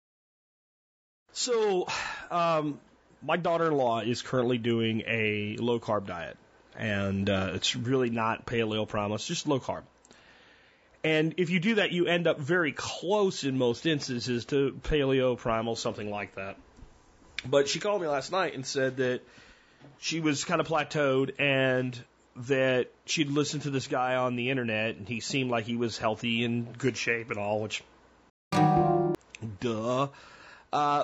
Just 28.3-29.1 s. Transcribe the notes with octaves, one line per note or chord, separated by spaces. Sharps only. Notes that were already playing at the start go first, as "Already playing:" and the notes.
D#3 F#3 G3
F4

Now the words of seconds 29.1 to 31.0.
duh. Uh,